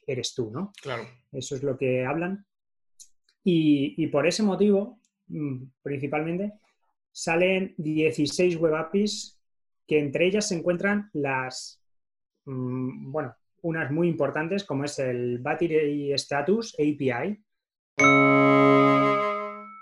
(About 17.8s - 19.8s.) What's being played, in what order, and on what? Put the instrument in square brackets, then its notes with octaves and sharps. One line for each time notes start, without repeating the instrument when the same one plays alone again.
[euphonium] C#3 [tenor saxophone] G#3 [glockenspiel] E6 C#7